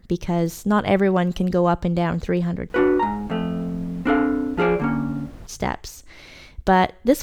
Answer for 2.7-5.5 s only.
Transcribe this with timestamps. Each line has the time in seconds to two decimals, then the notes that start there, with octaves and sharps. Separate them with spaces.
2.74 D4 F#4 B4
2.99 G#2 A#5
3.30 F2 A3
4.05 C4 D4 A4 F5
4.57 F3 F4 G#4 C5 D5
4.80 D3 A#3 C#4